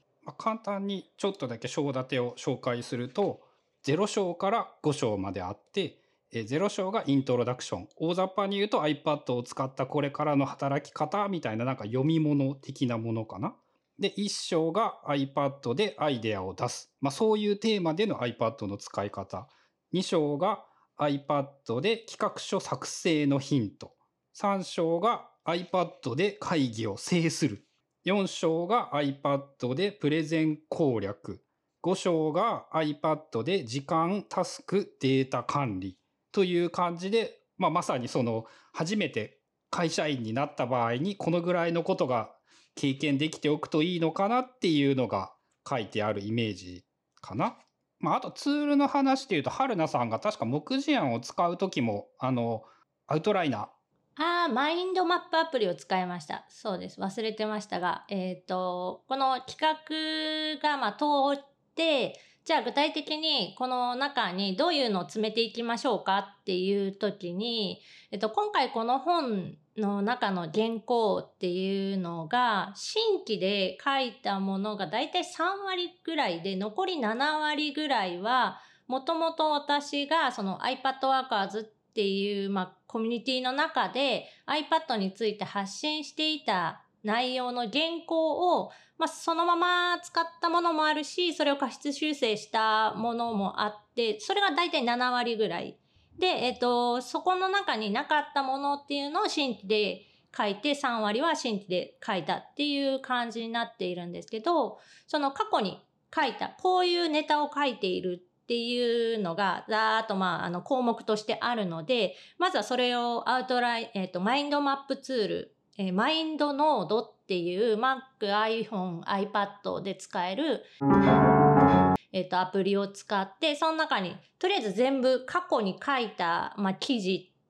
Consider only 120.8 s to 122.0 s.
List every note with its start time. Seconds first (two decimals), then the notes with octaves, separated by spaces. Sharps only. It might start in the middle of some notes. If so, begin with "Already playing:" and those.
Already playing: C#3
120.90 G3
121.07 D2
121.23 D2
121.39 D3
121.57 F#2
121.73 F#3